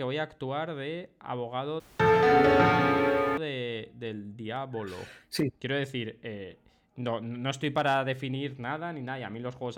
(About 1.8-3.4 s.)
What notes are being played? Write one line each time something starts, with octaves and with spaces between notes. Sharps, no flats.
F3 A4
B3
C#3
C#4
F3